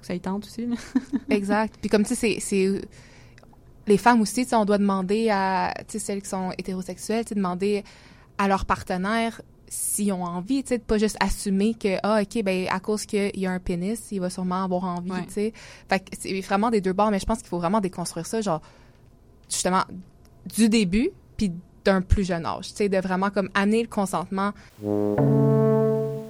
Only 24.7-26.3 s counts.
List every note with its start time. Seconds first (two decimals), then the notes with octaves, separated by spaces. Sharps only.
24.81 G#2
25.18 C#3 A3